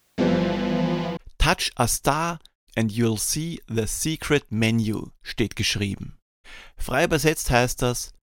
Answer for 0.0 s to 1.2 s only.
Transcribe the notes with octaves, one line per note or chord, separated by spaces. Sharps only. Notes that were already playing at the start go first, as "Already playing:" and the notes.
G1 E3 F3 G3 C5